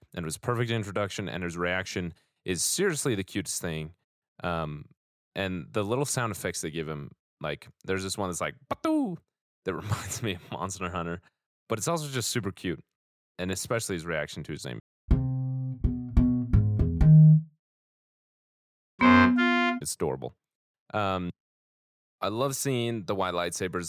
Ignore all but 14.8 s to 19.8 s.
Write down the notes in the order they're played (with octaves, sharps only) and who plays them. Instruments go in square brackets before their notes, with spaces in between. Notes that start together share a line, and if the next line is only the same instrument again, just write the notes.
[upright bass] C3
B2
B2
G#2
E2
D#3
[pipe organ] F#2 C5 [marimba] B3
[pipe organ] F4